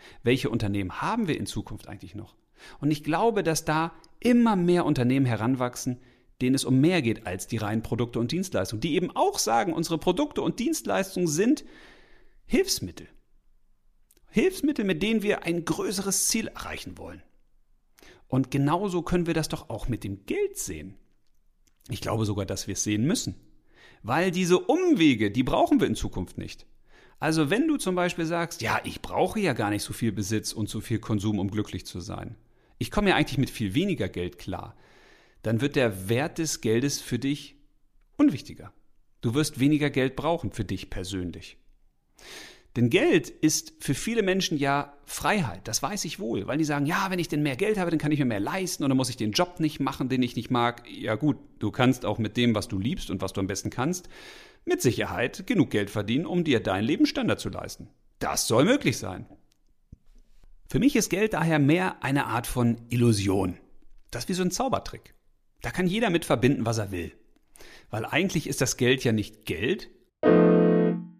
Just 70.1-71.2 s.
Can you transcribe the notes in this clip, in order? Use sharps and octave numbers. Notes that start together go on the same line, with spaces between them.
F3 A3 B3 D#4